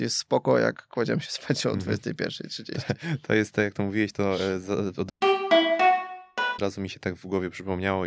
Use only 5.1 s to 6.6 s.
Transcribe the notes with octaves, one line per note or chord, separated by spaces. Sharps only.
G4
E4
F#4
B4